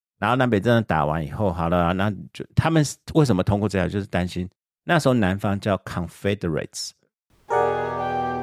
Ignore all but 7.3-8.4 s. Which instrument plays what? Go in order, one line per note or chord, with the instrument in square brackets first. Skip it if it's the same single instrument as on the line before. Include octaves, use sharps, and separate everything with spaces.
[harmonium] E2 B2 G4 [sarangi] G#4 [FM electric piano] A#4 D5 F#5
[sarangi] G5